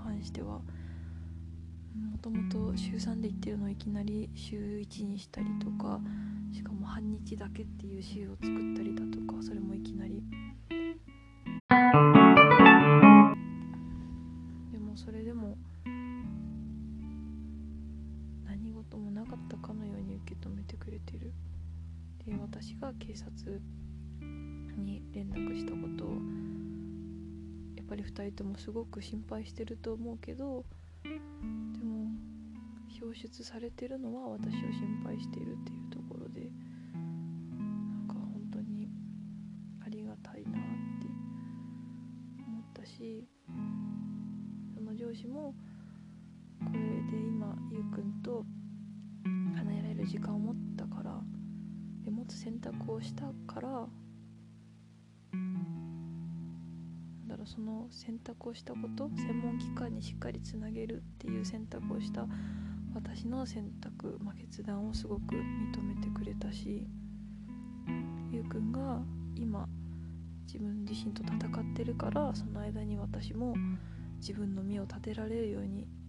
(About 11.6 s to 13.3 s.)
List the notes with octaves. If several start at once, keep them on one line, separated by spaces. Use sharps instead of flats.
B3
D3
F#3 A3 C#4
D3 D5
B4
F#3 A3 C#4
A5
D3
G#3 C#4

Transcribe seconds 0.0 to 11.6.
しては。もともと週3で行ってるのをいきなり週1にしたりとか しかも半日だけっていう週を作ったりだとかそれもいきなり。